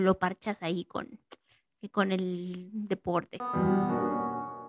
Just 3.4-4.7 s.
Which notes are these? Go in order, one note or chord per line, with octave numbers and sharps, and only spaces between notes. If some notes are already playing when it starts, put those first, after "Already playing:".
Already playing: B3
E2 B2 G3
B2 A#3 C#4 D4 F#4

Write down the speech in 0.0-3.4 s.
lo parchas ahí con, que con el deporte,